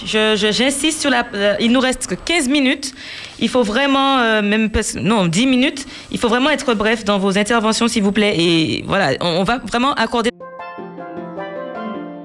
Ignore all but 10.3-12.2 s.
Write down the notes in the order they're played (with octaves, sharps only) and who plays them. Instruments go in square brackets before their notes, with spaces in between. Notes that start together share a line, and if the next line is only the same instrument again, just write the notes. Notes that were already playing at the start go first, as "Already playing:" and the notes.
Already playing: [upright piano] F3
[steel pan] C5
F5 A5 C6
[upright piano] F3 [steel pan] G4
[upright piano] E3 [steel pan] C5 F5
[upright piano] F3 [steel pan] E4
[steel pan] G4 D5 G5 B5
[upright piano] C4 [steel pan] C5
[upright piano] B3
[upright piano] A3 [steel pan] F5 C6
[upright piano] G3
[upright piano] F3 [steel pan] D4